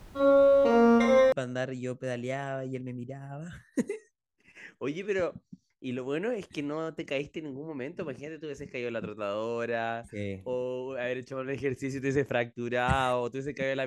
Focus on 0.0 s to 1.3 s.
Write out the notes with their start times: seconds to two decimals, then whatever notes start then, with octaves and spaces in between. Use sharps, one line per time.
0.16 C#4
0.65 A#3
0.99 C4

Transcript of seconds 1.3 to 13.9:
para andar y yo pedaleaba y él me miraba. Oye, pero, y lo bueno es que no te caíste en ningún momento. Imagínate, tú hubieses caído en la trotadora, Sí. o haber hecho un ejercicio y te hubieses fracturado, o te hubieses caído en la